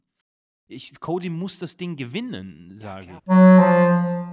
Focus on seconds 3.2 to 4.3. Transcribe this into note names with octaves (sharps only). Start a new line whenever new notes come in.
F#3
F3